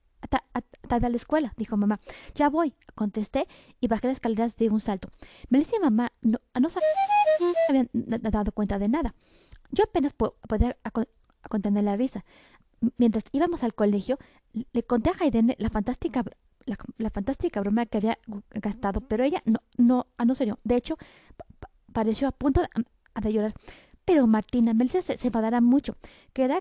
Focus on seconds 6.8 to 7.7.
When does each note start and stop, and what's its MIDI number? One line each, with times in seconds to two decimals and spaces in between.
6.81 6.94 75
6.95 7.05 79
7.08 7.22 80
7.26 7.36 75
7.40 7.54 65
7.55 7.66 76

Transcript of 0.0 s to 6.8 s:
tarde a la escuela, dijo mamá. Ya voy, contesté y bajé las escaleras de un salto. Melissa y mamá no, no se